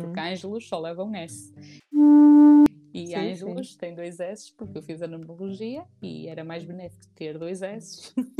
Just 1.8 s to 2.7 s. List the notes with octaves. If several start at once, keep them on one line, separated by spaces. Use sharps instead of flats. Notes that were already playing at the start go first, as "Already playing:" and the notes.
D4